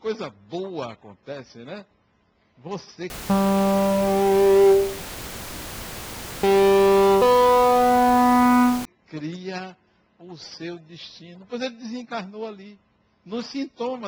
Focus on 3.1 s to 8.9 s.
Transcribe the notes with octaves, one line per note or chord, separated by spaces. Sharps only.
G3
G3
B3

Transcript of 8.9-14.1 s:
cria o seu destino. Pois ele desencarnou ali. No sintoma,